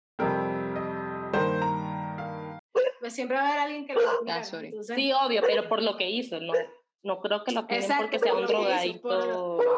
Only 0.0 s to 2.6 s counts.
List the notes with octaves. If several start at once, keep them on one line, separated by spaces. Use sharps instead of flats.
F2 C3 G3 C4 A#4
D#5
G2 D#3 A#3 C5
A#5
F5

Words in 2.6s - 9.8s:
Pues siempre va a haber alguien que lo admira. Ah, entonces- Sí, obvio, pero por lo que hizo, no, no creo que lo admiren Exacto, porque sea por un drogadicto.